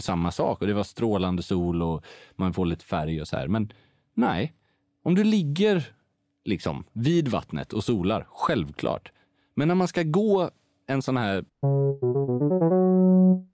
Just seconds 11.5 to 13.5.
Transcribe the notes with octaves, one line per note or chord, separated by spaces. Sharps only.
C#3
B2
C#3
B2
D3
F#3
E3
F#3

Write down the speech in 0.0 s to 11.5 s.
samma sak och det var strålande sol och man får lite färg och så här. Men nej, om du ligger liksom vid vattnet och solar, självklart. Men när man ska gå en sån här